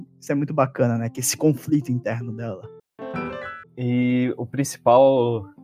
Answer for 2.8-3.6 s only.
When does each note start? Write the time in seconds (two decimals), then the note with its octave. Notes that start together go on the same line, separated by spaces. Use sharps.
2.99 A3 C4
3.13 D#1 E2 G3 B3 E6 D7
3.29 C5 D5
3.42 E6 F#6 G#6 B6